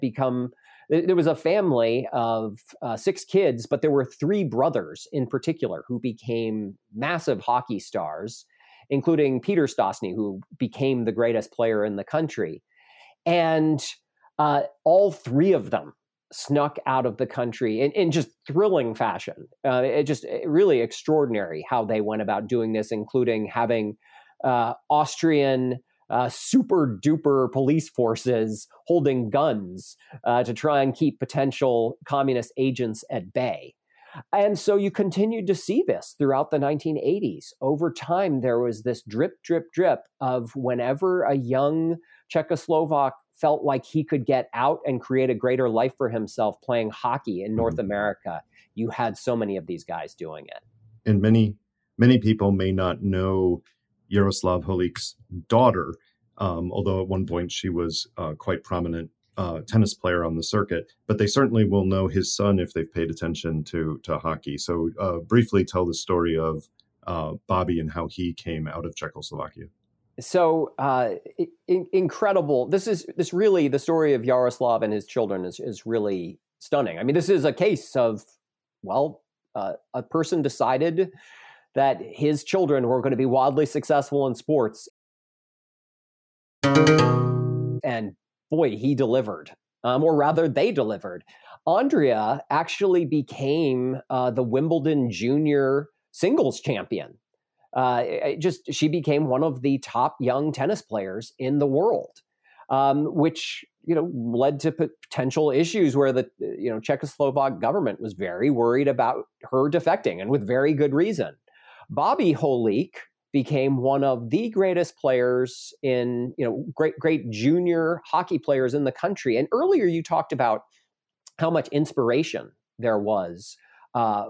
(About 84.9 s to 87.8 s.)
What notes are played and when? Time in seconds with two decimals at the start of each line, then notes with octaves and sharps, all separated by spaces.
86.63 C#3
86.75 D#3
86.87 D#3
86.98 B2